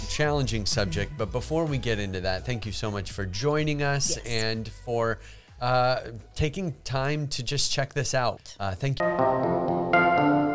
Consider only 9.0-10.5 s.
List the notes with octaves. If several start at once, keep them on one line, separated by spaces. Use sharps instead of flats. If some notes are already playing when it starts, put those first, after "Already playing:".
Already playing: F3 D#5
C3
F2
F2
F3 F5
D3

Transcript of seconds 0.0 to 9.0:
challenging subject. But before we get into that, thank you so much for joining us Yes. and for uh, taking time to just check this out. Uh, thank